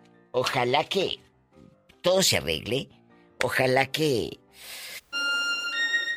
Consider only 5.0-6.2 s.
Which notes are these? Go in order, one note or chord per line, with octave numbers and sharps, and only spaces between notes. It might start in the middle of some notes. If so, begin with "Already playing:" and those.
F6
A#6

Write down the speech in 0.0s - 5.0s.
ojalá que todo se arregle, ojalá que